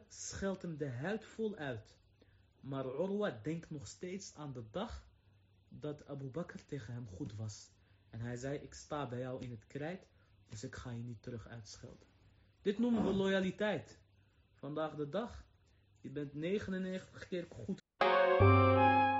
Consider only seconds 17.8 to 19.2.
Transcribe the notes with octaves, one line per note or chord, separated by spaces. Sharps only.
F#3 A#3 F#4 G#4 C5 C#5
G2 C4 G4 D6
G#5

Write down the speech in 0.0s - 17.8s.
scheldt hem de huid vol uit. Maar Urwa denkt nog steeds aan de dag dat Abu Bakr tegen hem goed was. En hij zei, ik sta bij jou in het krijt, dus ik ga je niet terug uitschelden. Dit noemen we loyaliteit. Vandaag de dag, je bent 99 keer goed